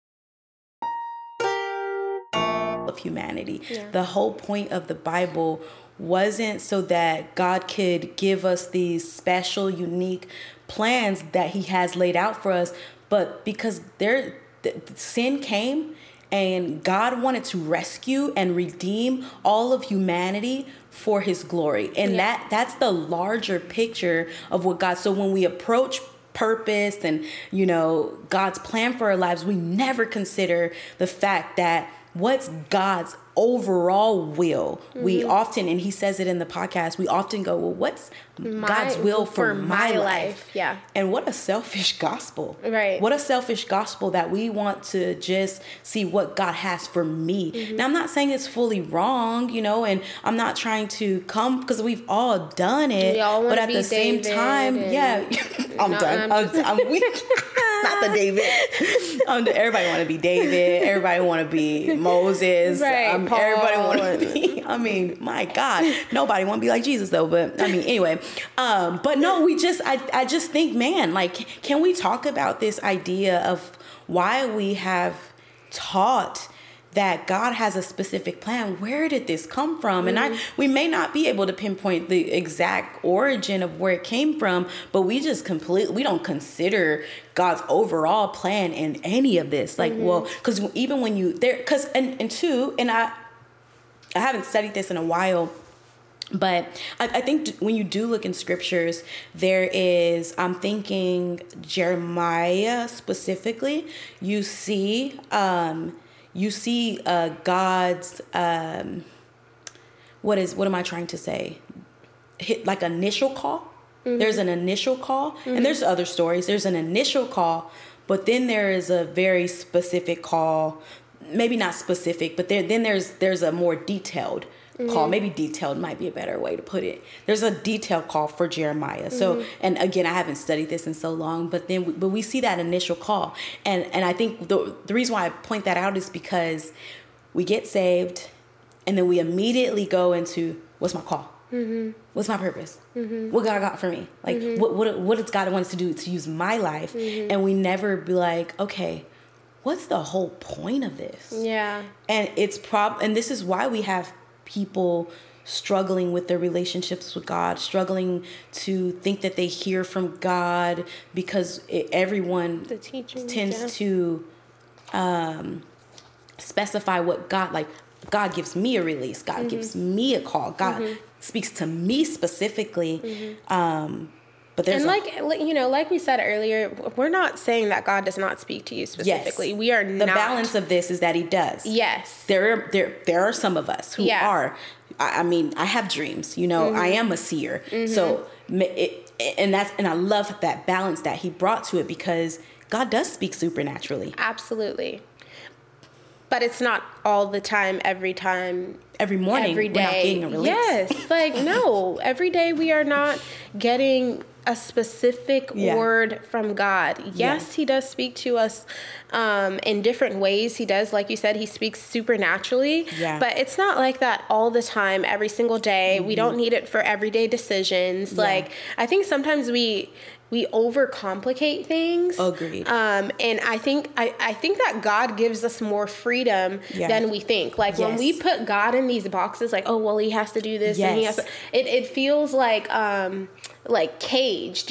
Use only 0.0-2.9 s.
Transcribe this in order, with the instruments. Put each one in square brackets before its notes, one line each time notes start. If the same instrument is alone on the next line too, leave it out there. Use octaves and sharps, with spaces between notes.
[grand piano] A#5
[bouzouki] G4 A#4
[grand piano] A#1 C#6 F7 [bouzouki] A3